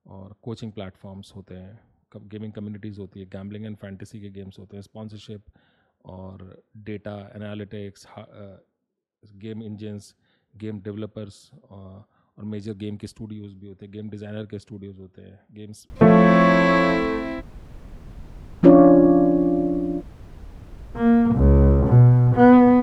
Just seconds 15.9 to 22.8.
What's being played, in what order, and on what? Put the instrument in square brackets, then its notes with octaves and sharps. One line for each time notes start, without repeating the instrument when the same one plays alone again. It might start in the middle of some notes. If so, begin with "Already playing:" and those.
[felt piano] F3 [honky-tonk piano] A3 [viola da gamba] C4 E4 [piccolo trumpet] C#5
[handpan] F3 C#4 D4 F4 C#5 D5
[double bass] A#3
C#2
B2
B3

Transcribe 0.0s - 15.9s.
और कोचिंग प्लेटफॉर्म्स होते हैं। गेमिंग कम्युनिटीज़ होती है गैम्बलिंग एंड फैंटेसी के गेम्स होते हैं स्पॉन्सरशिप और data analytics game engines game developers और मेजर गेम के स्टूडियोज़ भी होते हैं, गेम डिज़ाइनर के स्टूडियोज़ होते हैं, गेम्स